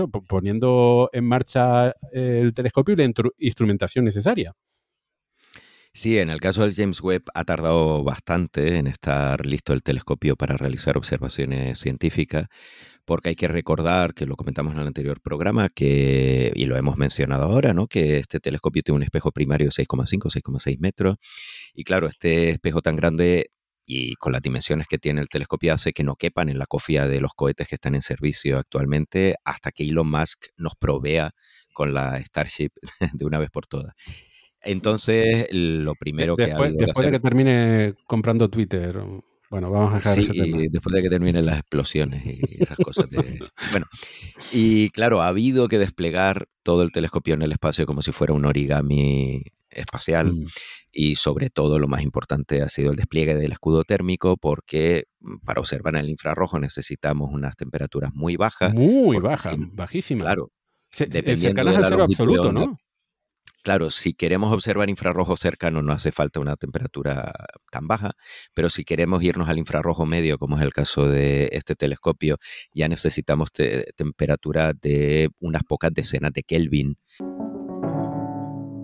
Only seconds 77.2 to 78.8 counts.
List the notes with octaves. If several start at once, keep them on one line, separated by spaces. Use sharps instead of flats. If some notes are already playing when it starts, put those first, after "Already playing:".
Already playing: G3 C#4 F#4
A3
G3
F#3
A2 E3 G3 C#4 E4
D3
E3
D3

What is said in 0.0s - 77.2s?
poniendo en marcha el telescopio y la instrumentación necesaria. Sí, en el caso del James Webb ha tardado bastante en estar listo el telescopio para realizar observaciones científicas, porque hay que recordar, que lo comentamos en el anterior programa, que, y lo hemos mencionado ahora, ¿no? que este telescopio tiene un espejo primario de 6,5, 6,6 metros, y claro, este espejo tan grande y con las dimensiones que tiene el telescopio hace que no quepan en la cofia de los cohetes que están en servicio actualmente hasta que Elon Musk nos provea con la Starship de una vez por todas. Entonces, lo primero que después, después de que termine comprando Twitter bueno, vamos a dejar sí, después de que terminen las explosiones y esas cosas. bueno, y claro, ha habido que desplegar todo el telescopio en el espacio como si fuera un origami espacial mm. y sobre todo lo más importante ha sido el despliegue del escudo térmico porque mm, para observar en el infrarrojo necesitamos unas temperaturas muy bajas. Muy bajas, bajísimas. Claro. Se, cercanas al cero absoluto, ¿no? Claro, si queremos observar infrarrojo cercano no hace falta una temperatura tan baja, pero si queremos irnos al infrarrojo medio, como es el caso de este telescopio, ya necesitamos temperatura de unas pocas decenas de Kelvin